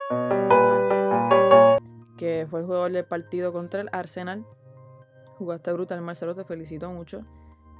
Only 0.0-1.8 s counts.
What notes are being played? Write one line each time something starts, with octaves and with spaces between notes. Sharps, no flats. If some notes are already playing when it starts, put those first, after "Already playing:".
Already playing: C#5
B2
G3
A#2 B4
G3
G3
A#2
G3 C#5
A#2 C#5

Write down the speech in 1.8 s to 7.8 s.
que fue el jugador del partido contra el Arsenal. Jugaste brutal, Marcelo, te felicito mucho.